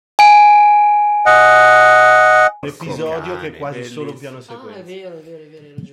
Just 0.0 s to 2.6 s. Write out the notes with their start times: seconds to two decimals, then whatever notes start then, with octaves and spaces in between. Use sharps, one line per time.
0.19 G#5 D7
1.26 D#5 F#5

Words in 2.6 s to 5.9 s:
Porco episodio cane, che è quasi bellissimo. solo un piano Ah, è sequenza. vero, è vero, è vero.